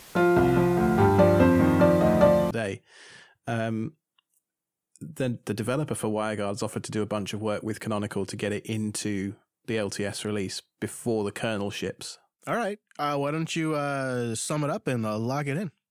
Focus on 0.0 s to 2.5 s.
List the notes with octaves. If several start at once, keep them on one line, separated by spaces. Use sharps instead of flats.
F3 F4
C2
F3
D2
G2 G4
F3 D5
F2 C5
D#3
F3 D5
D2 D#5
F3 D5